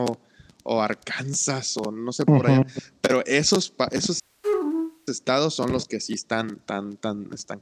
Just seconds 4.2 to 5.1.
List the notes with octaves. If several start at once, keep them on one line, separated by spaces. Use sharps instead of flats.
G#4
F#4
D4
E4